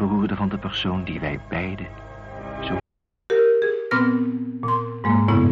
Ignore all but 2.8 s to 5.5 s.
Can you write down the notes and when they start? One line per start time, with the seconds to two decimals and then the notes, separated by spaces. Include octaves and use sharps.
3.30 G4 A#4
3.62 G#4
3.91 A#2 B3 C4 B4 F6 A#6
4.64 A#2 C6
5.04 G#2 G#3 A#3
5.28 F#2 A2 C#3 B3 E4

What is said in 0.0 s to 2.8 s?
beroerde van de persoon die wij beiden zo